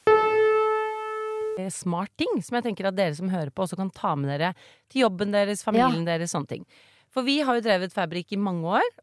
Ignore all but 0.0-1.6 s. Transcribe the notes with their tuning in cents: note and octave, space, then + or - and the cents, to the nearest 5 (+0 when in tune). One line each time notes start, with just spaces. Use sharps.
A4 -25